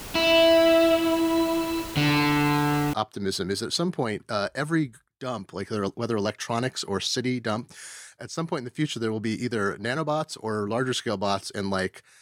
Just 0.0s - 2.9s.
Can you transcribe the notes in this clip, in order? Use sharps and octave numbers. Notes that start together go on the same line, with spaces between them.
E4
D3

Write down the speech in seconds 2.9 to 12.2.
optimism is at some point uh, every dump, like whether- whether electronics or city dump, at some point in the future there will be either nanobots or larger scale bots and like